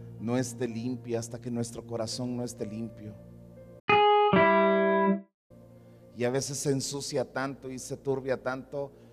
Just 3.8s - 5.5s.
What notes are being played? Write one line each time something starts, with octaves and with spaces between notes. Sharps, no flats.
G#4
G3 E4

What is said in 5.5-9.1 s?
Y a veces se ensucia tanto y se turbia tanto